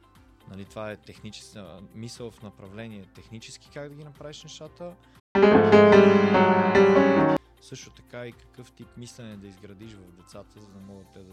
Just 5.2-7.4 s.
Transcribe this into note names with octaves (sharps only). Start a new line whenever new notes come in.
G3
G#3
G#2 F3 A3
G#3
G3
F#3
G3
C#4
D#3 F#3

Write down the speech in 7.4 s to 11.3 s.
също така и какъв тип мислене да изградиш в децата, за да могат те да